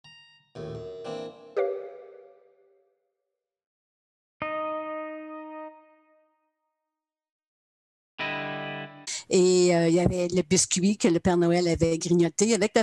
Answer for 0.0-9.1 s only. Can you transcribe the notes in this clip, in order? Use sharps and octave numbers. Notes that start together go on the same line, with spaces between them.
A#5
A#1 D#2 A2
F#2
E3 A#3 C4 D4
G4 A#4 B4 C#5 F5
D#4 D#5
D3 G3 E4 D#5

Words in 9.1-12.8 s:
et euh, il y avait le biscuit que le Père Noël avait grignoté avec le